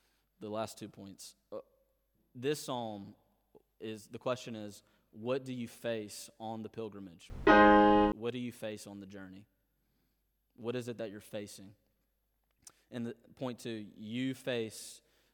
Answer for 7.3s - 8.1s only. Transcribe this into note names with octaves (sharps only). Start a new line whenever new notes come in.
G#3 D#4 G#4 C5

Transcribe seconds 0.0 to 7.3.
the last two points, uh, this psalm is the question is what do you face on the pilgrimage?